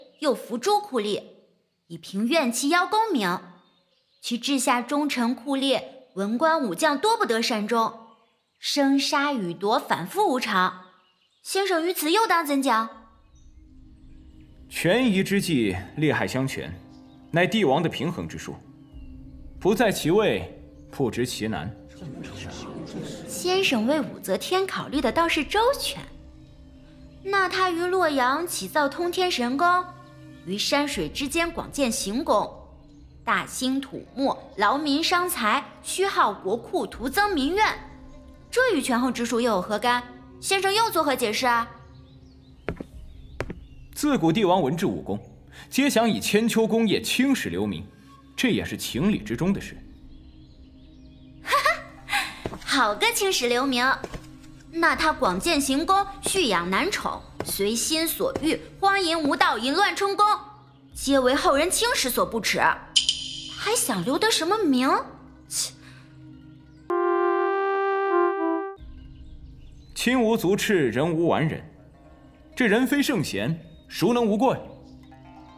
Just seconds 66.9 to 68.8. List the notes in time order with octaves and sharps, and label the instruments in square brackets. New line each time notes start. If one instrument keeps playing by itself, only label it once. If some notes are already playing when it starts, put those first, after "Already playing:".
Already playing: [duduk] F4 [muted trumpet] G4
[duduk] F4
E4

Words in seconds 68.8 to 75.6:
亲无足赤，人无完人。这人非圣贤，孰能无过？哈